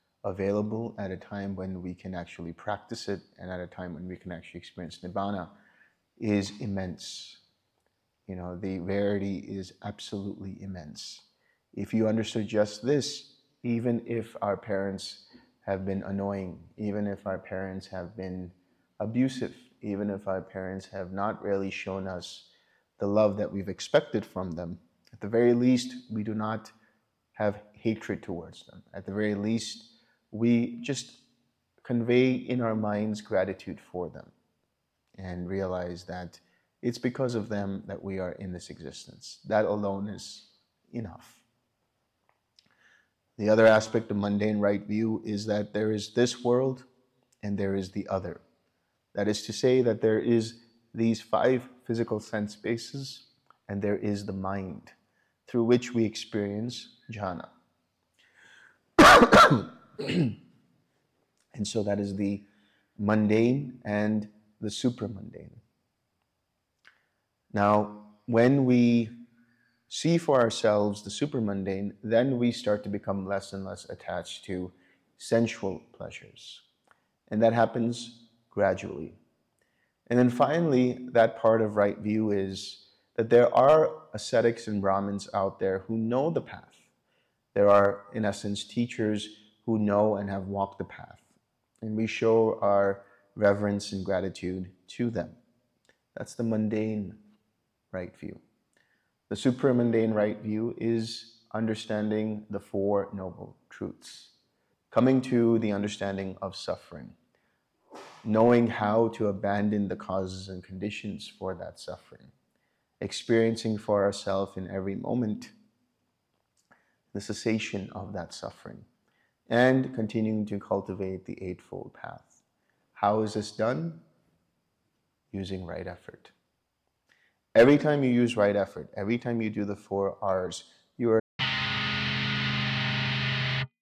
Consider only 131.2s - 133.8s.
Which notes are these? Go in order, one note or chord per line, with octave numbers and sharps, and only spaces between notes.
C3 G#3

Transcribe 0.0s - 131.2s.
available, at a time when we can actually practice it, and at a time when we can actually experience Nibbana is immense. You know, the rarity is absolutely immense. If you understood just this, even if our parents have been annoying, even if our parents have been abusive, even if our parents have not really shown us the love that we've expected from them, at the very least, we do not have hatred towards them. At the very least, we just convey in our minds gratitude for them and realize that it's because of them that we are in this existence. That alone is enough. The other aspect of mundane right view is that there is this world and there is the other. That is to say, that there is these five physical sense spaces and there is the mind through which we experience jhana. and so that is the mundane and the supramundane. Now, when we see for ourselves the supermundane, then we start to become less and less attached to sensual pleasures. And that happens gradually. And then finally, that part of right view is that there are ascetics and Brahmins out there who know the path. There are, in essence, teachers who know and have walked the path. And we show our reverence and gratitude to them. That's the mundane right view. The supramundane right view is understanding the Four Noble Truths, coming to the understanding of suffering, knowing how to abandon the causes and conditions for that suffering, experiencing for ourselves in every moment the cessation of that suffering, and continuing to cultivate the Eightfold Path. How is this done? Using right effort. Every time you use right effort, every time you do the four R's, you are